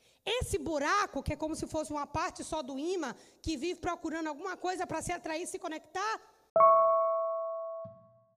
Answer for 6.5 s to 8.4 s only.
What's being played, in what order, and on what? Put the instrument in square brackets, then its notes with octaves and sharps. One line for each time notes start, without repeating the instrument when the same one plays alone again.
[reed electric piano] E5 C#6